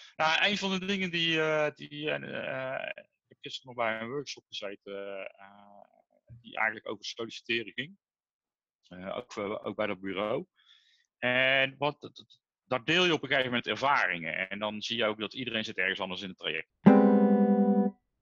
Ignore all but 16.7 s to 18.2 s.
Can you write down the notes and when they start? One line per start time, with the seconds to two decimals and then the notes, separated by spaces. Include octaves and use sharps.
16.86 G3 G#3 B3 C4